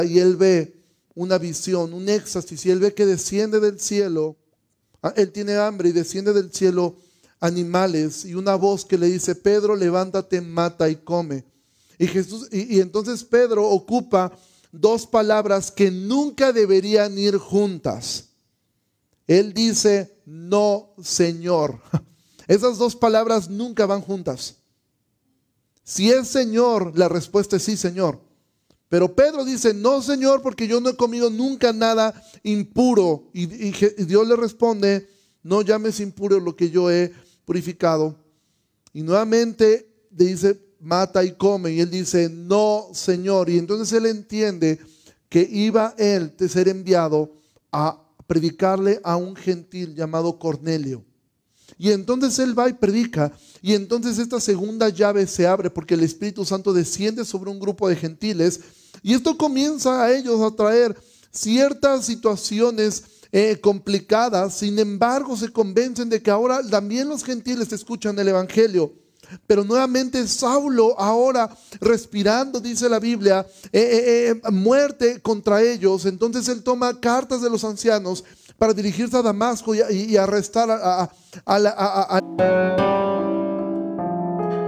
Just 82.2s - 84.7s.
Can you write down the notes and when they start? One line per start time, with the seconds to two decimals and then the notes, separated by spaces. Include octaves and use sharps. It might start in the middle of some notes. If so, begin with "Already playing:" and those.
Already playing: F3 C#4 E4
82.38 F#3 G#3
82.78 G3 C#4
83.18 E4
83.59 E4
83.98 F3
84.39 G#4